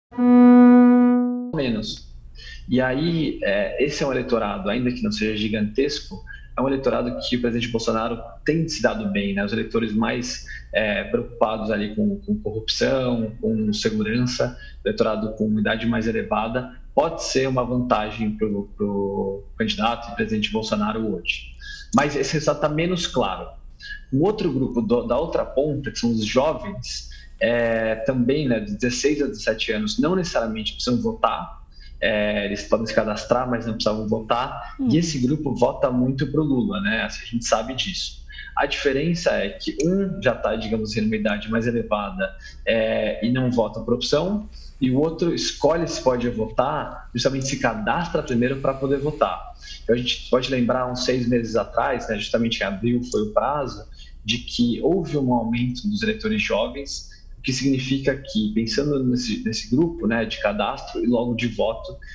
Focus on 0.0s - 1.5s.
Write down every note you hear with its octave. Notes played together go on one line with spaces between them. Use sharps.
B3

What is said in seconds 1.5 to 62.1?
menos. E aí, é, esse é um eleitorado, ainda que não seja gigantesco, é um eleitorado que o presidente Bolsonaro tem se dado bem, né? Os eleitores mais é, preocupados ali com, com, corrupção, com segurança, eleitorado com idade mais elevada, pode ser uma vantagem para o candidato e presidente Bolsonaro hoje. Mas esse resultado está menos claro. Um outro grupo do, da outra ponta, que são os jovens, é, também né, de 16 a 17 anos, não necessariamente precisam votar, é, eles podem se cadastrar, mas não precisavam votar, hum. e esse grupo vota muito para o Lula, né? Assim, a gente sabe disso. A diferença é que um já está, digamos assim, numa idade mais elevada é, e não vota por opção, e o outro escolhe se pode votar, justamente se cadastra primeiro para poder votar. Então, a gente pode lembrar, uns seis meses atrás, né, justamente em abril foi o prazo, de que houve um aumento dos eleitores jovens, o que significa que, pensando nesse, nesse grupo né, de cadastro e logo de voto,